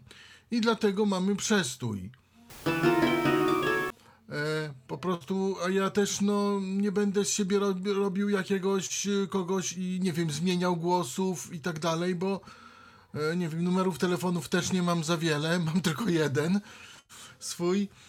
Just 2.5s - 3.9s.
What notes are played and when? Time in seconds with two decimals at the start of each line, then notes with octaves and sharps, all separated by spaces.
2.66 E3 B4 A5
2.83 F4 A4 A#4
3.02 E4 G5
3.25 D#4 F#4
3.48 D6
3.63 A4 C#5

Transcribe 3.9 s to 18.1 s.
E, po prostu, a ja też no, nie będę z siebie robił jakiegoś kogoś i nie wiem, zmieniał głosów i tak dalej, bo e, nie wiem, numerów telefonów też nie mam za wiele, mam tylko jeden swój